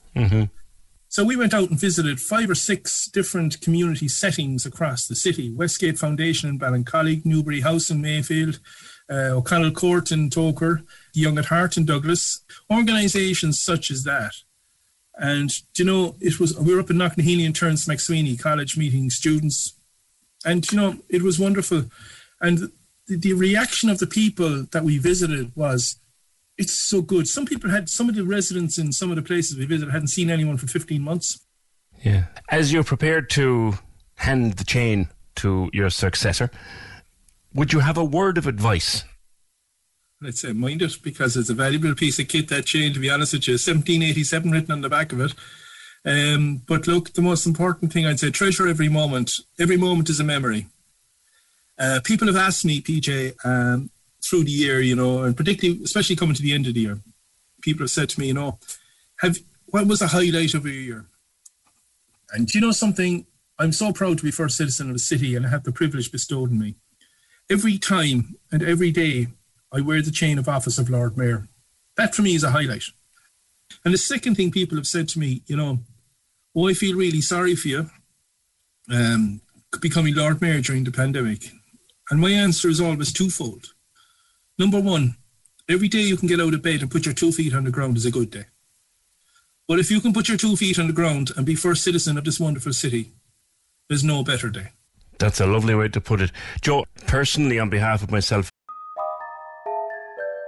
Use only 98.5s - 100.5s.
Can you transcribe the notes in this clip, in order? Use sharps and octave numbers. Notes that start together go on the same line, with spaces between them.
D#6
D#5 F5 G5 B5 D6 D#6
A#5 A6
G#4 E5 F5 A5
G#6 A6
B4 D5 G6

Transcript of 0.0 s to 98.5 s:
Mm-hmm. So we went out and visited five or six different community settings across the city Westgate Foundation in Ballincollig, Newbury House in Mayfield, uh, O'Connell Court in Togher, Young at Heart in Douglas, organisations such as that. And you know, it was we were up in Knocknaheeny and Terence MacSwiney College meeting students, and you know, it was wonderful. And the, the reaction of the people that we visited was, it's so good. Some people had some of the residents in some of the places we visited hadn't seen anyone for 15 months. Yeah. As you're prepared to hand the chain to your successor, would you have a word of advice? I'd say mind it because it's a valuable piece of kit, that chain, to be honest with you. 1787 written on the back of it. Um, but look, the most important thing I'd say, treasure every moment. Every moment is a memory. Uh, people have asked me, PJ, um, through the year, you know, and particularly, especially coming to the end of the year, people have said to me, you know, have what was the highlight of your year? And you know something? I'm so proud to be first citizen of the city and have the privilege bestowed on me. Every time and every day, I wear the chain of office of Lord Mayor. That for me is a highlight. And the second thing people have said to me, you know, oh, I feel really sorry for you um, becoming Lord Mayor during the pandemic. And my answer is always twofold. Number one, every day you can get out of bed and put your two feet on the ground is a good day. But if you can put your two feet on the ground and be first citizen of this wonderful city, there's no better day. That's a lovely way to put it. Joe, personally, on behalf of myself